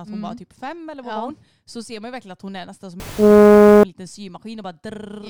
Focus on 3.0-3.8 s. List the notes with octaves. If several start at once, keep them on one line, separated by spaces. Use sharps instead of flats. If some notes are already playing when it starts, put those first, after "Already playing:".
G#3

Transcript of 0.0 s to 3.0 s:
att hon var typ fem eller vad Ja. var hon så ser man ju verkligen att hon är nästan som